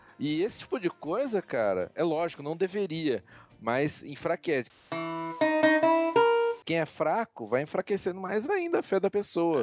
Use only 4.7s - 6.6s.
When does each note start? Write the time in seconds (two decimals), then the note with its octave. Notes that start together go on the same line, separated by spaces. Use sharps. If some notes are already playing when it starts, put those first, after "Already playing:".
4.92 E3
5.41 D#4
5.63 D#4
5.83 E4
6.16 A#4